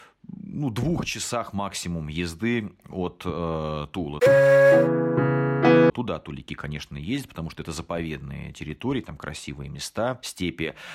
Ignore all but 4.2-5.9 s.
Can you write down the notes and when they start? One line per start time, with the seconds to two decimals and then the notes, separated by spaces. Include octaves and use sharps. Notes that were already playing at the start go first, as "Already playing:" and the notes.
4.22 B4
4.26 C#3 C#5
4.71 E3 B3
5.17 C#3
5.62 E3 B3